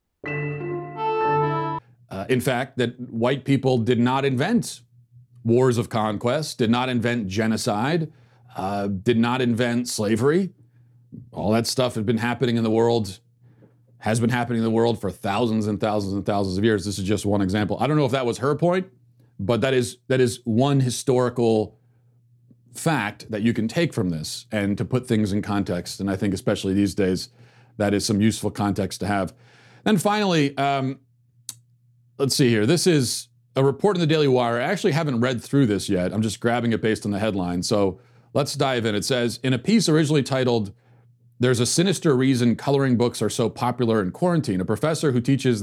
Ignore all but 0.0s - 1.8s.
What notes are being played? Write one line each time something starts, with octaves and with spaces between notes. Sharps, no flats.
D3 B6 E7
F4
A4
D3 A6
E4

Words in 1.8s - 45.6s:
uh, in fact, that white people did not invent wars of conquest, did not invent genocide uh, did not invent slavery. All that stuff had been happening in the world, has been happening in the world for thousands and thousands and thousands of years. This is just one example. I don't know if that was her point, but that is that is one historical fact that you can take from this and to put things in context. And I think especially these days, that is some useful context to have. And finally, um, let's see here. This is a report in the Daily Wire. I actually haven't read through this yet. I'm just grabbing it based on the headline. So Let's dive in. It says in a piece originally titled, There's a Sinister Reason Coloring Books Are So Popular in Quarantine, a professor who teaches